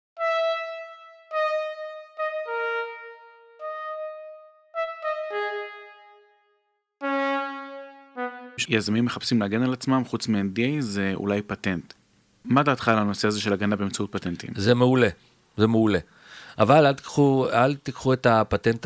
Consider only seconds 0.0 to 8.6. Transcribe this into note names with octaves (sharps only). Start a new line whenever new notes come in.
E5
D#5
D#5
A#4
D#5
E5
D#5
G#4
C#4
B3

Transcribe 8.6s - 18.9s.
שיזמים מחפשים להגן על עצמם, חוץ מ-NDA, זה אולי פטנט. מה דעתך על הנושא הזה של הגנה באמצעות פטנטים? זה מעולה, זה מעולה. אבל אל תיקחו, אל תיקחו את הפטנט